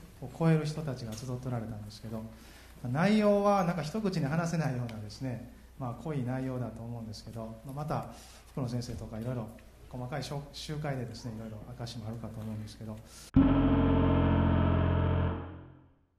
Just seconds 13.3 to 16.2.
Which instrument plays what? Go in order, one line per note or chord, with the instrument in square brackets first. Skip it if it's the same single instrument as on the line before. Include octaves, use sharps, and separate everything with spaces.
[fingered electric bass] F1 C4 C#4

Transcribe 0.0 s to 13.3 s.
を超える人たちが集っておられたんですけど内容はなんか一口に話せないようなですね、まあ、濃い内容だと思うんですけどまた福野先生とかいろいろ細かい集会でですねいろいろ証もあるかと思うんですけど